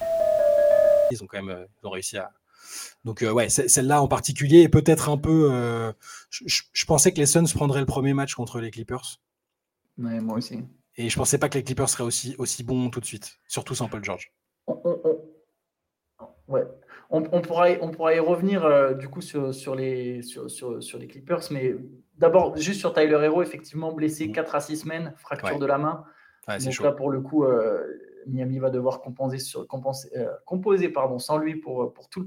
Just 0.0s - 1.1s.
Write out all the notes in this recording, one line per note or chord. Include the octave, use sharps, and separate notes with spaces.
E5
D#5
D5
D5
D#5
D5